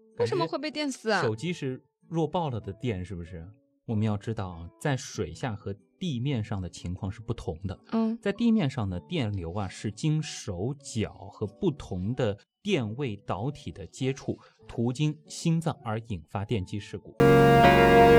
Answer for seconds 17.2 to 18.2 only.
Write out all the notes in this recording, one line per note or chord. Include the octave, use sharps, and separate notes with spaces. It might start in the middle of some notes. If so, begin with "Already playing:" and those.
Already playing: C#2 C#3 F#3 A#3 C#4 F4
C#2 C#3 F#3 C#4 F4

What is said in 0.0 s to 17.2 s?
为什么会被电死啊？手机是弱爆了的电，是不是？我们要知道啊，在水下和地面上的情况是不同的。嗯在地面上呢，电流啊是经手脚和不同的电位导体的接触途经心脏而引发电击事故。